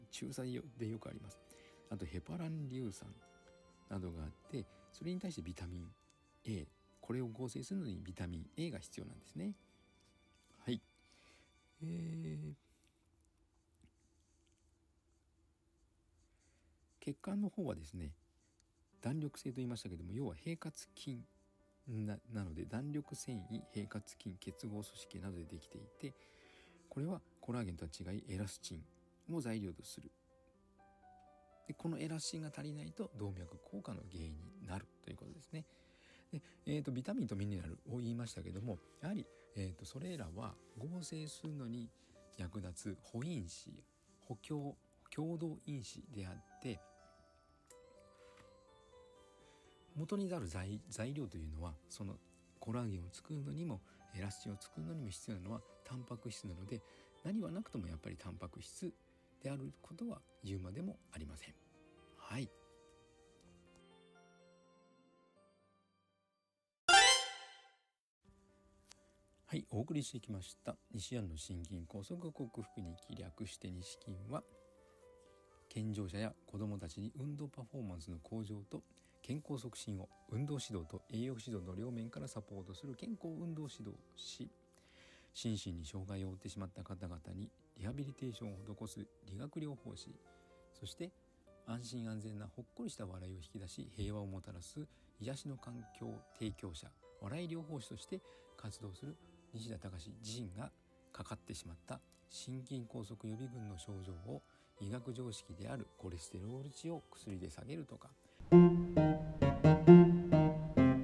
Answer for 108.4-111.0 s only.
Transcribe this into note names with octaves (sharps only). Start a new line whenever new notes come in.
F3 F4
D#3 D#4
C#3 C#4
D#3 D#4
F3 F4
D#3 D#4
C3 C4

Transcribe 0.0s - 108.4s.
中剤でよくあります。あとヘパラン硫酸などがあってそれに対してビタミン A これを合成するのにビタミン A が必要なんですね。はい。えー、血管の方はですね弾力性と言いましたけども要は平滑筋なので弾力繊維平滑筋結合組織などでできていてこれはコラーゲンとは違いエラスチンを材料とするでこのエラスチンが足りないと動脈硬化の原因になるということですね。でえーと、ビタミンとミネラルを言いましたけどもやはり、えーと、それらは合成するのに役立つ補因子補強共同因子であって元になる材料というのはそのコラーゲンを作るのにもエラスチンを作るのにも必要なのはタンパク質なので何はなくともやっぱりタンパク質であることは言うまでもありません。はい。はい、お送りしてきました。西安の心筋梗塞克服に気略して西筋は健常者や子どもたちに運動パフォーマンスの向上と健康促進を運動指導と栄養指導の両面からサポートする健康運動指導し心身に障害を負ってしまった方々にリハビリテーションを施す理学療法士そして安心安全なほっこりした笑いを引き出し平和をもたらす癒しの環境提供者笑い療法士として活動する西田隆自身がかかってしまった心筋梗塞予備軍の症状を医学常識であるコレステロール値を薬で下げるとか